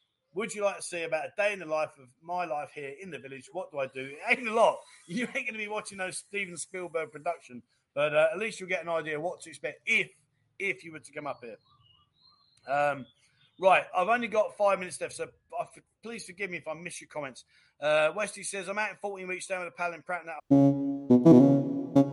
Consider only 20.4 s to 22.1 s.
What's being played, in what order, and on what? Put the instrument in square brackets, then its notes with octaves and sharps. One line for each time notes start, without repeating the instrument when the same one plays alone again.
[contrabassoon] C#3
B2
E3
B2
C#3
C#3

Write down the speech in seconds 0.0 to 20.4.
Would you like to see about a day in the life of my life here in the village? What do I do? It ain't a lot. You ain't going to be watching no Steven Spielberg production, but uh, at least you'll get an idea what to expect if if you were to come up here. Um, right, I've only got five minutes left, so please forgive me if I miss your comments. Uh, Westy says, I'm out in 14 weeks down with a pal in Pratt now.